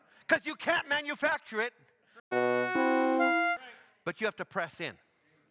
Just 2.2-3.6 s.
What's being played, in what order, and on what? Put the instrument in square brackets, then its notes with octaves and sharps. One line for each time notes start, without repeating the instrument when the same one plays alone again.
[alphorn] B2 [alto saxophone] F#4
[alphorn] C4 [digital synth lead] E4
[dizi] F5